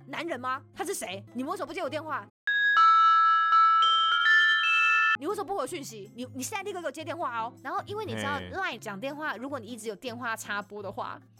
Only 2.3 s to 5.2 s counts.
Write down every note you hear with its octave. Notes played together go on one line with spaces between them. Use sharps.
G#6
E6
E6
G7
F6
A6
E7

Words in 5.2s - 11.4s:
你为什么不回我讯息？你你现在立刻给我接电话哦。然后因为你知道 Line 讲电话，如果你一直有电话插播的话。